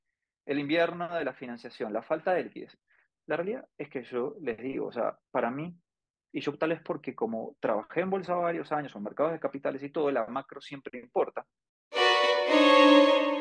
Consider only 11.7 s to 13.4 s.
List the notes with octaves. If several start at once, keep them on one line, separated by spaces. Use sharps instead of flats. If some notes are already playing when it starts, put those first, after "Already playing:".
F#4 A#4 B4 D5
D4 D#4 C5 C#5 D#5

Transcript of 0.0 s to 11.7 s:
el invierno de la financiación, la falta de liquidez. La realidad es que yo les digo, o sea, para mí, y yo tal vez porque como trabajé en bolsa varios años, en mercados de capitales y todo, la macro siempre importa.